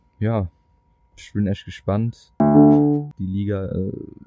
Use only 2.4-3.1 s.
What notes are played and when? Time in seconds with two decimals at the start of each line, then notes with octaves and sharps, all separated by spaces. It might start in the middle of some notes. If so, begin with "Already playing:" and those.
Already playing: D2
2.54 D3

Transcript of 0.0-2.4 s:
ja, ich bin echt gespannt.